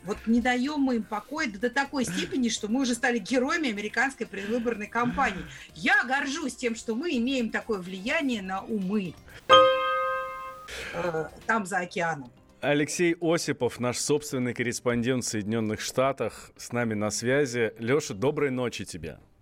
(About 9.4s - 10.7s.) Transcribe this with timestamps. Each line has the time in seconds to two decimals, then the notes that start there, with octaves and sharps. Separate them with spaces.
9.50 C5 D#6 G7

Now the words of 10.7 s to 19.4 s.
э, там за океаном. Алексей Осипов, наш собственный корреспондент в Соединенных Штатах, с нами на связи. Леша, доброй ночи тебе.